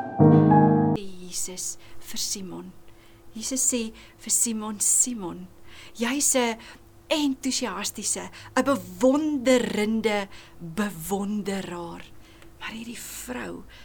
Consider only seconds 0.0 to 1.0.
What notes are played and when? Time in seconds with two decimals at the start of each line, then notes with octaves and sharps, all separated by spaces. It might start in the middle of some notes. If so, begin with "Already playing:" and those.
Already playing: G5
0.19 G#2 D#3 A#3
0.51 G#5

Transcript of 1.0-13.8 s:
Jesus vir Simon? Jesus sê vir Simon, Simon, jy's 'n entoesiastiese, 'n bewonderende bewonderaar. Maar hierdie vrou